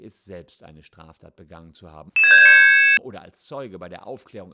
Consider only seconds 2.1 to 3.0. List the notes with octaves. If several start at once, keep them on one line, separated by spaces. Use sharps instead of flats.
E7
G#6
G6
E7
C#7